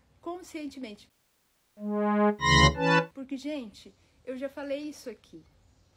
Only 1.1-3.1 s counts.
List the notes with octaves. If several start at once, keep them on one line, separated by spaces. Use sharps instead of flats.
G#3
D2 C#3 E3 B5 C6 A#6
E3 C#4 B4 A5